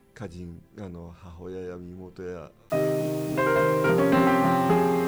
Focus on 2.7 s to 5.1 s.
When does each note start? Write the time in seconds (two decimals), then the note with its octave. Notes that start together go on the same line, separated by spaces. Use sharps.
2.72 C3 D#3 D#5
3.00 C3 D#3
3.28 C3 D#3
3.37 C5
3.46 A#4
3.56 C3 D#3 C5
3.84 C3 F3 A#4
3.98 C#4
4.12 C3 F3 C4
4.27 G4
4.42 C3 F3
4.69 C3 F3 G#4